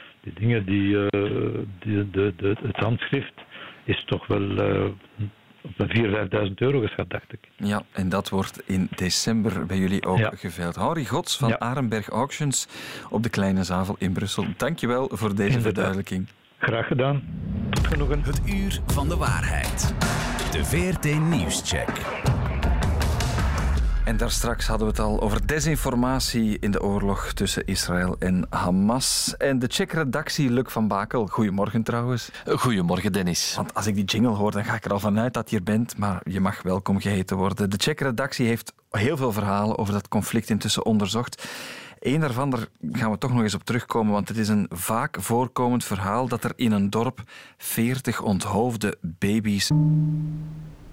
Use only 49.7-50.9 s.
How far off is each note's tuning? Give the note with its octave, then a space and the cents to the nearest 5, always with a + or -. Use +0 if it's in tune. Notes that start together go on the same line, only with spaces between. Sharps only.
D#3 +5 D4 +0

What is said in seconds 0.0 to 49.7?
die dingen die, uh, die de, de, het handschrift is toch wel uh, op 4.000, 5.000 euro geschat, dacht ik. Ja, en dat wordt in december bij jullie ook Ja. geveild. Henri Gods van Ja. Arenberg Auctions op de Kleine Zavel in Brussel. Dankjewel voor deze Inderdaad. verduidelijking. Graag gedaan. Tot genoegen. Het uur van de waarheid. De VRT Nieuwscheck. En daar straks hadden we het al over desinformatie in de oorlog tussen Israël en Hamas. En de Czech-redactie, Luc van Bakel. Goedemorgen trouwens. Goedemorgen, Dennis. Want als ik die jingle hoor, dan ga ik er al vanuit dat je er bent. Maar je mag welkom geheten worden. De Czech-redactie heeft heel veel verhalen over dat conflict intussen onderzocht. Eén daarvan, daar gaan we toch nog eens op terugkomen, want het is een vaak voorkomend verhaal dat er in een dorp 40 onthoofde baby's